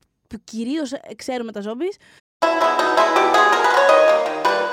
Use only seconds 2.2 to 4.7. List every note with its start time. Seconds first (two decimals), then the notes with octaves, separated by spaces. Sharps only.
2.42 B2 E4
2.61 G#3 B3 E4
2.79 B2 D#4
2.97 G#3 B3 E4
3.16 B2 G4
3.34 G#3 B3 G#4
3.52 B2 A#4
3.64 B4
3.70 G#3
3.74 B3 C#5
3.89 D#3 D#5
4.08 G3 A#3
4.26 D#3
4.45 G3 A#3 B4